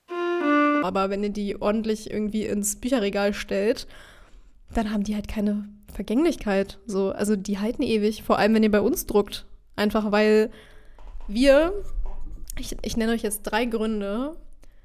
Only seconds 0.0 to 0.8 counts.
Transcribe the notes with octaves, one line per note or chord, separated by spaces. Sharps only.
F4
D4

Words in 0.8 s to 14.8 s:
Aber wenn ihr die ordentlich irgendwie ins Bücherregal stellt, dann haben die halt keine Vergänglichkeit. So, also die halten ewig. Vor allem, wenn ihr bei uns druckt. Einfach weil wir, ich, ich nenne euch jetzt drei Gründe,